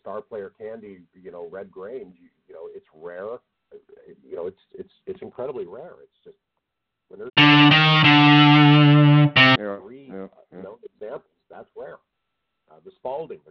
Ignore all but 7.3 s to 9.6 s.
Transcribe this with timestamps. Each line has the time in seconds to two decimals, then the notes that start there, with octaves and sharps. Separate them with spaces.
7.38 D3
7.71 D#3
8.04 D3
9.37 C3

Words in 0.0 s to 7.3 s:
star player candy, you know, red Grange, you, you know, it's rare. You know, it's it's it's incredibly rare. It's when